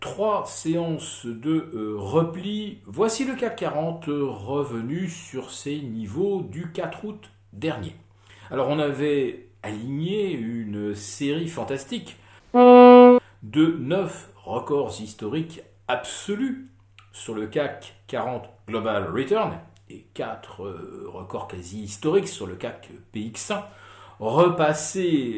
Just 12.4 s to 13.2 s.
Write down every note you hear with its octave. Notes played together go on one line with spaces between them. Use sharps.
B3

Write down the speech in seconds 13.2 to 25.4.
de 9 records historiques absolus sur le CAC 40 Global Return et 4 euh, records quasi historiques sur le CAC PX1, repassés